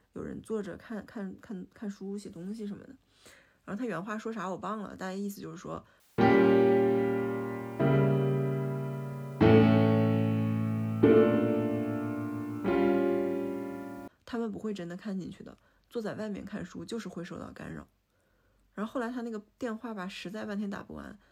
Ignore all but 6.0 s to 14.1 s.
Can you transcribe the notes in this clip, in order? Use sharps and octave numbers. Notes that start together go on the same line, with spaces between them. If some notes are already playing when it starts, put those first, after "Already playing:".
A#2 G3 C#4 G4
C#3 G3 A#3 E4
A2 E3 A3 C#4
A#2 A3 D4 A4
G3 C#4 F4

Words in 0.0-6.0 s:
有人坐着看看看看书、写东西什么的。然后他原话说啥我忘了，大概意思就是说